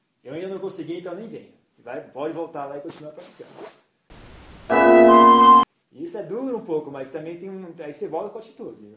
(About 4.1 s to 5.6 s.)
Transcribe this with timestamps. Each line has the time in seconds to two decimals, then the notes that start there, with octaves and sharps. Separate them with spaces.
4.70 A#2 C#3 B3 E5
5.07 C6
5.38 C6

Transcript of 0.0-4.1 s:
Eu ainda não consegui, então nem venha. Vai, pode voltar lá e continuar praticando.